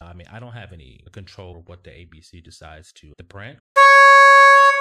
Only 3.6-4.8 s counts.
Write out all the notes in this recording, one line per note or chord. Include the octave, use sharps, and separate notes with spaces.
C#5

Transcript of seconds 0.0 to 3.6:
I mean, I don't have any control of what the ABC decides to the print